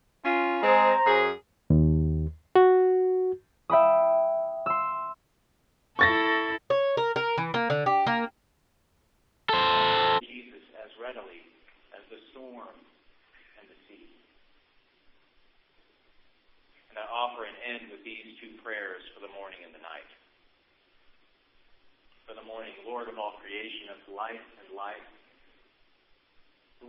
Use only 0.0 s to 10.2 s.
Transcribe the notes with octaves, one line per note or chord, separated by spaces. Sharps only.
C#4 F4
G#3 C4 G#4 C5 A#5
F#2 G#4
D#2
F#4
E5 G5 B5 D#6
C6 E6
E4 A4 C#6 A6 A#6
C#5
A#4
A#4
E3
A#3
D3
G4
A#3
A4 C5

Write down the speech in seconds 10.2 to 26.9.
Jesus as readily as the storm and the sea. And I offer and end with these two prayers for the morning and the night. For the morning, Lord of all creation, of life and life. The